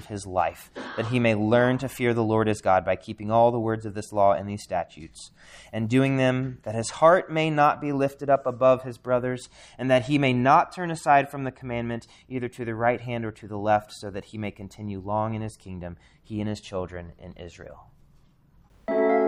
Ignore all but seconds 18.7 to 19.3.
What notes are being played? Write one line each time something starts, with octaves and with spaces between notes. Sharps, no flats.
A3 C#4 F#4 A4 E5
E5
F5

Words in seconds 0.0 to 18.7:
of his life, that he may learn to fear the Lord his God by keeping all the words of this law and these statutes, and doing them, that his heart may not be lifted up above his brothers, and that he may not turn aside from the commandment, either to the right hand or to the left, so that he may continue long in his kingdom, he and his children in Israel.